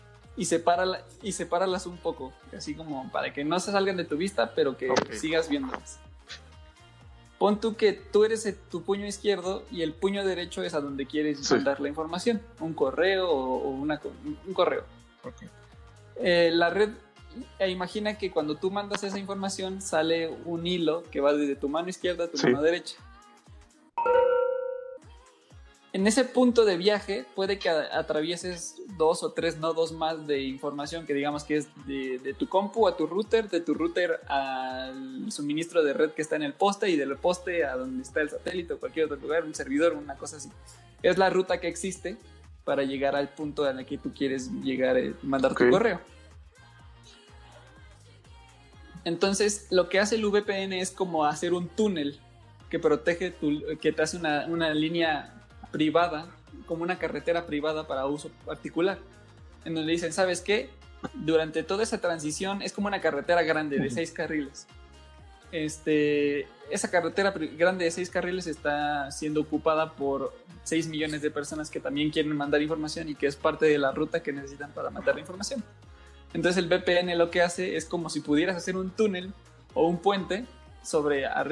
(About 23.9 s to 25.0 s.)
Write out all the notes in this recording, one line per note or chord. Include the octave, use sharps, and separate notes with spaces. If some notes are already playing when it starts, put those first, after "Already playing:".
A#5
B4
C5